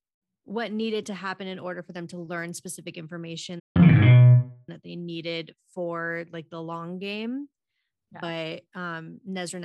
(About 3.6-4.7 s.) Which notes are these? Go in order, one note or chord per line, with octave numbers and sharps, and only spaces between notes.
F2
D#3
A#2
G#2
B2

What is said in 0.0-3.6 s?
what needed to happen in order for them to learn specific information